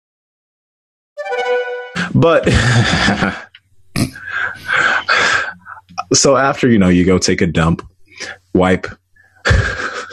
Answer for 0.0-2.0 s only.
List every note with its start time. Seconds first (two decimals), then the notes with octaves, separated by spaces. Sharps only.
1.17 D5
1.24 G5
1.30 B4
1.37 F#5
1.44 B4